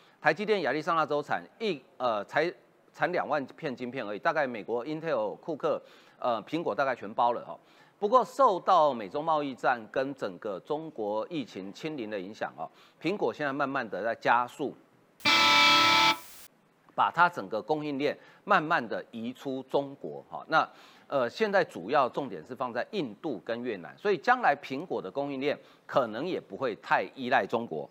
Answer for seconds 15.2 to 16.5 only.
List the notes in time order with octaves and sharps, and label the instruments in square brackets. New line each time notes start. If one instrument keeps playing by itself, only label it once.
[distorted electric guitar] D4 E4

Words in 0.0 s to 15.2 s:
台积电亚利桑那州产一呃才 产两万片晶片而已，大概美国 Intel、库克、呃苹果大概全包了哈。不过，受到美中贸易战跟整个中国疫情清零的影响哦，苹果现在慢慢的在加速，